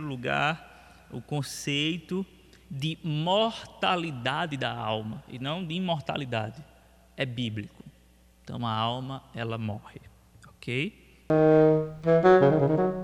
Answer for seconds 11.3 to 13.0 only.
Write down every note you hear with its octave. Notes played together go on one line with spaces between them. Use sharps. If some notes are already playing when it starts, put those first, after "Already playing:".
Already playing: D#3
E3
F#3
C#3
D#3
C#3
D#3
F#3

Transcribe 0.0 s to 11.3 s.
lugar, o conceito de mortalidade da alma e não de imortalidade é bíblico. Então a alma ela morre, ok?